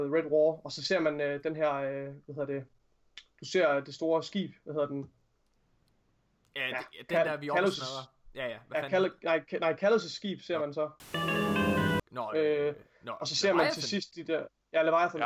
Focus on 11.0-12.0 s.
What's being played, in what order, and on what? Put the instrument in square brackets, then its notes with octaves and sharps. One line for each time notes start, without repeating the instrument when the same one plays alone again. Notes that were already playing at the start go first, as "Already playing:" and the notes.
[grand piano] E3 [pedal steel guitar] D5
[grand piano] G#3 [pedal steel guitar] C#5
[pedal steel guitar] D5
[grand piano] G2
[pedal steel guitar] C5
[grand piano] G#1
[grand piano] E3 [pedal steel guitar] B4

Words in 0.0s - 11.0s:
Red War, og så ser man øh, den her, øh, hvad hedder det, du ser det store skib, hvad hedder den? Ja, Ja, ja den der vi oversmadrer. Ja, ja. Hvad Ja? Kal- nej, nej Kallus' skib ser man så.